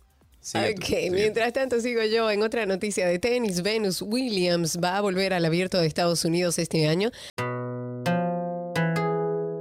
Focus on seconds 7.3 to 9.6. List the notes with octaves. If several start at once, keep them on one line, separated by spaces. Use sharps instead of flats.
B2
F3
E3
G#4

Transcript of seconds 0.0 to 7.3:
Sigue Ok, tú. mientras tanto sigo yo en otra noticia de tenis. Venus Williams va a volver al abierto de Estados Unidos este año